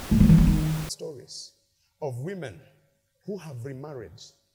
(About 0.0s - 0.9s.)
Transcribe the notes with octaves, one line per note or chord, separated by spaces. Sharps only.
A2
F3
E3
B3
D#3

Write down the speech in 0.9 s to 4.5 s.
stories of women who have remarried